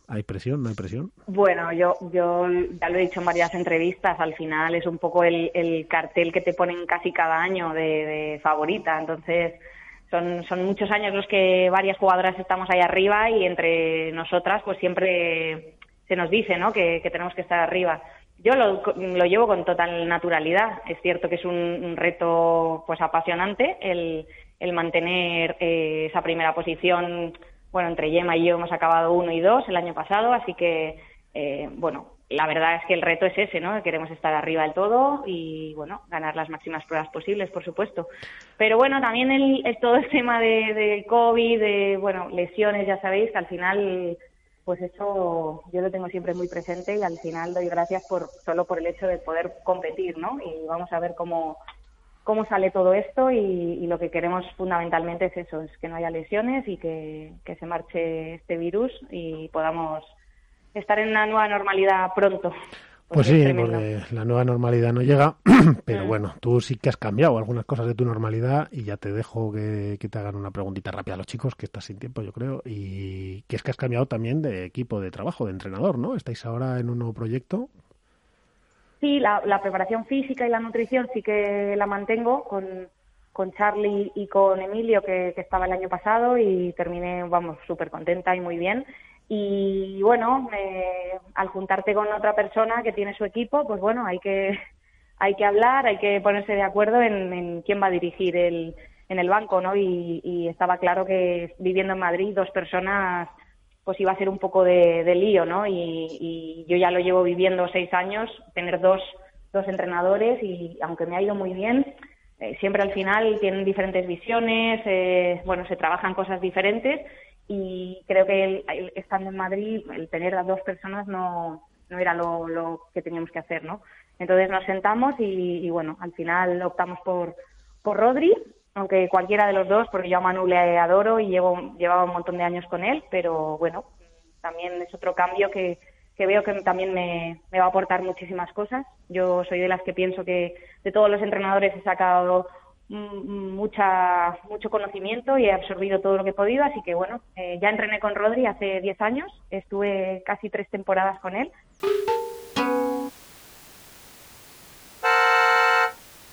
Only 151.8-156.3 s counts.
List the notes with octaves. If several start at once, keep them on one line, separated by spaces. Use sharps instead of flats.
G4 G#4
A#4 A5
B3 C#4
A#4 C5 F#5 A5 E6 F#6